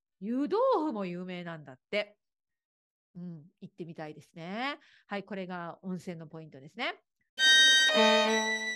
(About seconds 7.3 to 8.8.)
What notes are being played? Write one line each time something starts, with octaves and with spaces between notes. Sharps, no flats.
G6 A#6
A3 D#5
B6